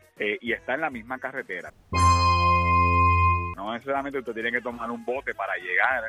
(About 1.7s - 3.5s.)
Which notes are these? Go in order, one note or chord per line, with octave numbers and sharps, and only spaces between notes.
F2 C6 D#7